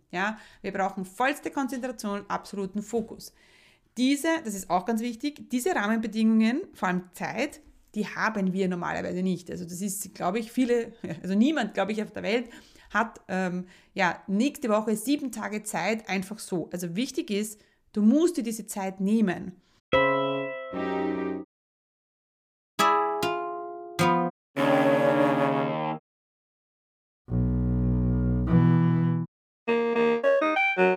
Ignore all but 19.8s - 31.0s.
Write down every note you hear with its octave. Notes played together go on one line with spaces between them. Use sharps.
C#3 C5 E5 B5
F#2 D#4 G4
E4 G#4 D5 E5
F4
F3 B3 F4
D#2 C#3 C#4 D4 C#5
B1
B2 E3
A#3
A#3
C#5
D#4
G5
F#3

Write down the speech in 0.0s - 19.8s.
Ja, wir brauchen vollste Konzentration, absoluten Fokus. Diese, das ist auch ganz wichtig, diese Rahmenbedingungen, vor allem Zeit, die haben wir normalerweise nicht. Also das ist, glaube ich, viele, also niemand, glaube ich, auf der Welt hat ähm, ja nächste Woche sieben Tage Zeit einfach so. Also wichtig ist, du musst dir diese Zeit nehmen.